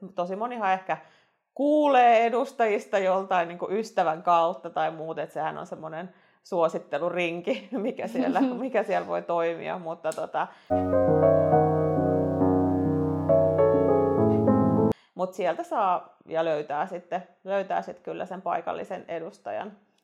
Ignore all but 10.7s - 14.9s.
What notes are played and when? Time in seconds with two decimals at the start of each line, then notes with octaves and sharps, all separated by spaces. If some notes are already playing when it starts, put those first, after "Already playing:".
Already playing: F#2 D#5 F#5
10.93 C5 D#5
11.08 D#3
11.22 C#5 E5
11.52 D#3 D#5 F#5
11.96 F#2
12.40 F#2
12.85 D#3
13.29 D#3 C#5 E5
13.58 A4 C#5
13.73 F#2
13.88 G#4 C5
14.17 A2 E4 G#4
14.47 G#3 C4
14.61 E3
14.77 A3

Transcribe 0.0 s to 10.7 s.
Tosi monihan ehkä kuulee edustajista joltain niin ystävän kautta tai muuten, että sehän on semmoinen suosittelurinki, mikä siellä, mikä siellä voi toimia, mutta, tota,